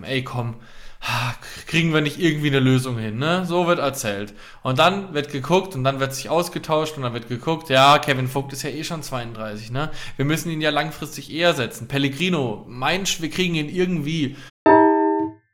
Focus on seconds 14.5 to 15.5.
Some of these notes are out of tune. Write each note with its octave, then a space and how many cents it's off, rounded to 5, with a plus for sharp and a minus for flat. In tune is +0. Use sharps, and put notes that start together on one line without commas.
D#4 +45 G4 +40 A5 +35